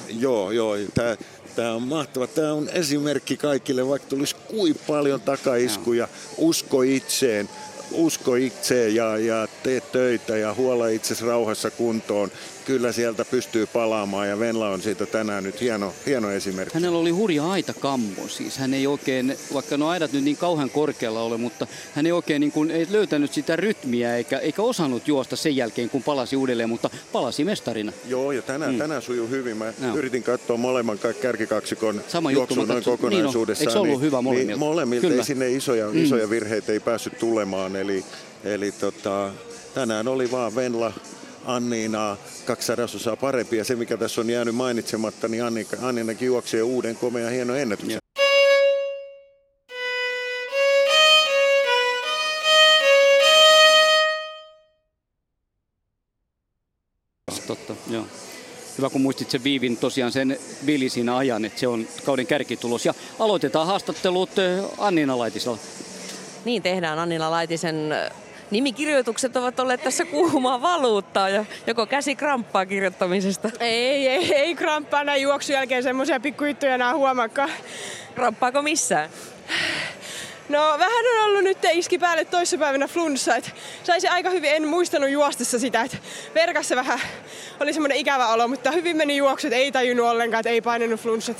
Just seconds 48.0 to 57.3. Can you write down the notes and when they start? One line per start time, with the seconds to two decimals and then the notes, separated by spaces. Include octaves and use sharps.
48.18 C#5
49.73 B4
50.50 C#5
50.89 D#5
51.29 C#5
51.67 B4
52.05 D#5
52.44 D#5
52.83 C#5
53.22 D#5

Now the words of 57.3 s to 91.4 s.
Joo, totta, joo. Hyvä, kun muistit sen Viivin tosiaan sen Vili ajan, että se on kauden kärkitulos. Ja aloitetaan haastattelut Annina Laitisella. Niin tehdään Annina Laitisen nimikirjoitukset ovat olleet tässä kuumaa valuuttaa ja joko käsi kramppaa kirjoittamisesta? Ei, ei, ei kramppaa näin juoksun jälkeen semmoisia pikkujuttuja enää huomakkaan. Kramppaako missään? No vähän on ollut nyt iski päälle toissapäivänä flunssa, että saisi aika hyvin, en muistanut juostessa sitä, että verkassa vähän oli semmoinen ikävä olo, mutta hyvin meni juoksut, ei tajunnut ollenkaan, että ei painanut flunssat